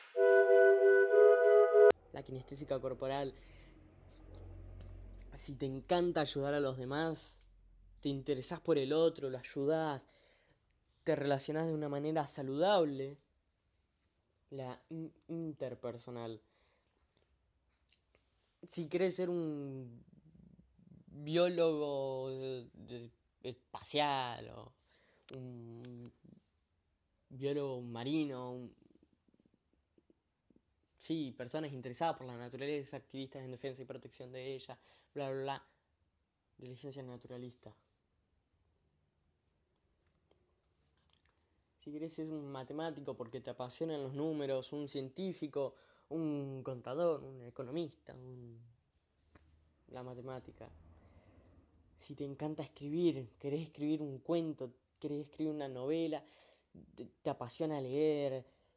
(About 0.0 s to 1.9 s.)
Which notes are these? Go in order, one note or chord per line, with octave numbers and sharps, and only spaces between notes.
G4 B4 E5
G4 B4 E5
G4 B4 E5
G#4 B4 E5
G#4 B4 E5
G#4 B4 E5